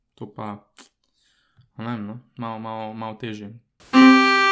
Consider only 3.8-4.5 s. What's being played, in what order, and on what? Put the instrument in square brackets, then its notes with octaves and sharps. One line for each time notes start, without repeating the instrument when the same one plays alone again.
[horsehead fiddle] C4 [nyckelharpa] G4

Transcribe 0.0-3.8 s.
to pa, ne vem, no? malo, malo, malo težje